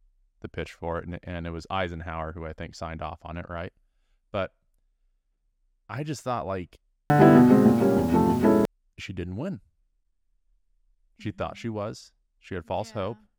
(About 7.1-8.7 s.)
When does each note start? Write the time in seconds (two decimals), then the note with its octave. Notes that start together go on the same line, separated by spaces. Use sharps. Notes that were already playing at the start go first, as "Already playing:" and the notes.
Already playing: D3
7.18 G3 B3 E4
7.35 B2
7.50 G#3 C4
7.65 A#2
7.81 G3 A#3 C#4
7.96 E2
8.12 C3 F3 A3
8.28 B2
8.43 G#3 C#4 E4 A4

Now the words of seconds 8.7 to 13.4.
she didn't win. She thought she mm. was. She had false hope Yeah.